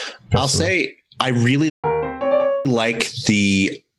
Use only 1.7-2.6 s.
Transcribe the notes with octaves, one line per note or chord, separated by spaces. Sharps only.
D#2 A#4
C4 C5
C4 C#5
D5
C#5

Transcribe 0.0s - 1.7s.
I'll say I really